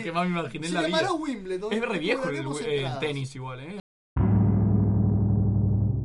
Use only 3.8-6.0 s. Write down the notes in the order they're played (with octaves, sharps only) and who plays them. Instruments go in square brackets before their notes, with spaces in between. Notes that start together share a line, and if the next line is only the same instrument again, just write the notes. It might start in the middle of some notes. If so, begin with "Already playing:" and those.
[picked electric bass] C2 G#2 F#3